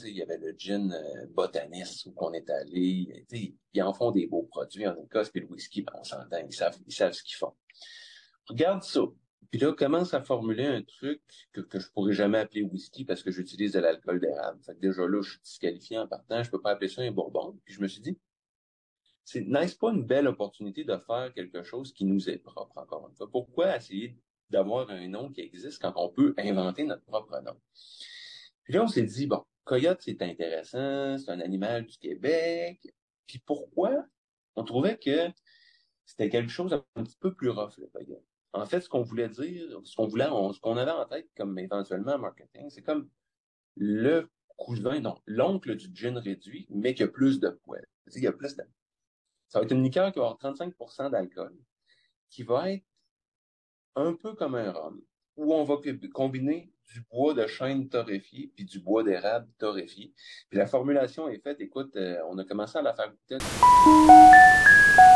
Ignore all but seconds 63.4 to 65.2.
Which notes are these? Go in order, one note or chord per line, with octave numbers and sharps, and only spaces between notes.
B5
D#4
F#5
A6
G#6
F#5